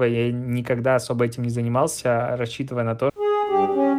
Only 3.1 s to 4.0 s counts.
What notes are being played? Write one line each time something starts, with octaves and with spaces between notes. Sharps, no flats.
G#4
G2 G4
C#4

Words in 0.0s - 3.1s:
я никогда особо этим не занимался, рассчитывая на то,